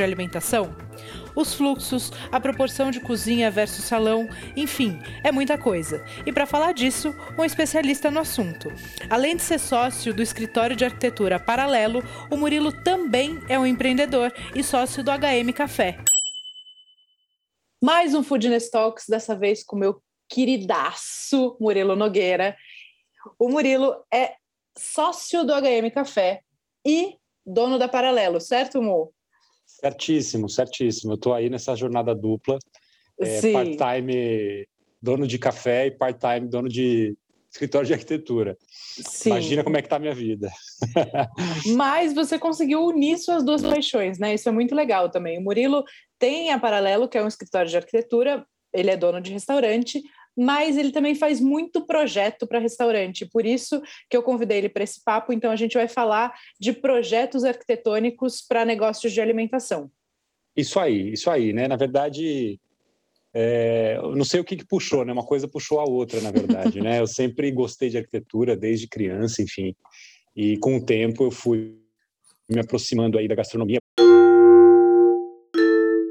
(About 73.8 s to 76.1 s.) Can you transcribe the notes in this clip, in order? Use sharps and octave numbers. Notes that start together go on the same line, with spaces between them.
F4 A#4 G5
E4 A4